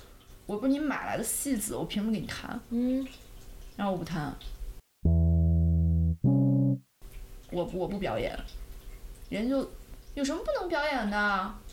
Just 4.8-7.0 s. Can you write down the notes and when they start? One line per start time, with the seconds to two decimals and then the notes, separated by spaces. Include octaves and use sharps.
5.05 E2
6.24 C3 G3 C4 C#4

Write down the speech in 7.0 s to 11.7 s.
我我不表演，人就有什么不能表演的？